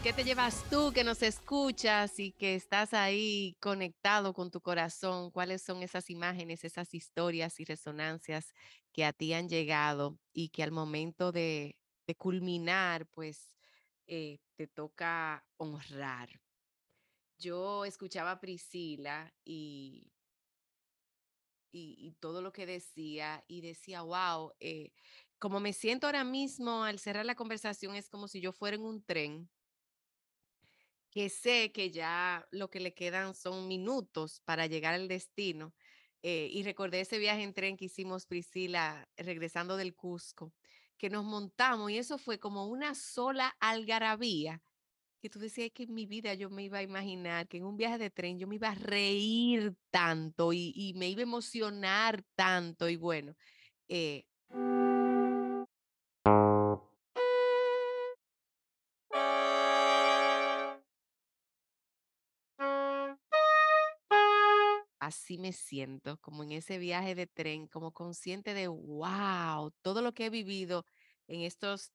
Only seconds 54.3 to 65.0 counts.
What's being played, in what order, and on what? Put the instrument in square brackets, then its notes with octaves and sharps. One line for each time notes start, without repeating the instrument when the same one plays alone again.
[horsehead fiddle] B3 G4
[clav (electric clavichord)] G#2
[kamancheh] B4
[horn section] C#4 G#4 D5 E5 G5
[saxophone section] C#4
D#5
G#4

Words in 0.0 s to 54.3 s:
¿Qué te llevas tú que nos escuchas y que estás ahí conectado con tu corazón? ¿Cuáles son esas imágenes, esas historias y resonancias que a ti han llegado y que al momento de, culminar, pues eh, te toca honrar? Yo escuchaba a Priscila y y, todo lo que decía y decía, wow, eh, como me siento ahora mismo al cerrar la conversación es como si yo fuera en un tren que sé que ya lo que le quedan son minutos para llegar al destino. Eh, y recordé ese viaje en tren que hicimos Priscila regresando del Cusco, que nos montamos y eso fue como una sola algarabía que tú decías que en mi vida yo me iba a imaginar que en un viaje de tren yo me iba a reír tanto y, me iba a emocionar tanto y bueno, eh,